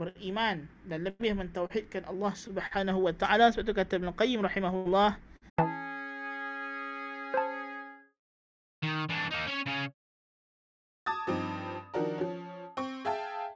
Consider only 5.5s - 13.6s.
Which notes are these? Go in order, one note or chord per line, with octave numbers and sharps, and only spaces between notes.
E3 C#4 G#4 A5
C5 A5
D#3
E3 D4
A#3 D#4
C#4 C#5
C#3 C#4
A5 D6 D#6 G#6 A6
G2 F3 C4 D#4
D#3 F3 D4 F#4 A#4
F3 C#4
C4 C#6
G#4 E5 F5 G5 A5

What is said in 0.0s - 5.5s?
beriman dan lebih mentauhidkan Allah Subhanahu wa taala sebab itu kata Ibn Qayyim rahimahullah